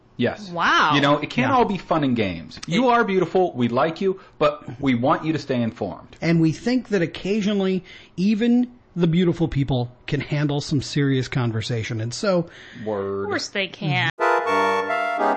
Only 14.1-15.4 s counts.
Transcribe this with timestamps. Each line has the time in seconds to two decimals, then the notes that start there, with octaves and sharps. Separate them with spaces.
14.20 F4 G#4 A#4 B4 E5 A5
14.46 G2 A#4 A5 C#6
14.89 E5 F5
15.19 G#3 B3 C#4 D#4 G4 G#4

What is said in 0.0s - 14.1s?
Yes. Wow. You know, it can't Yeah. all be fun and games. You are beautiful. We like you, but we want you to stay informed. And we think that occasionally, even the beautiful people can handle some serious conversation. And so, Of course they can.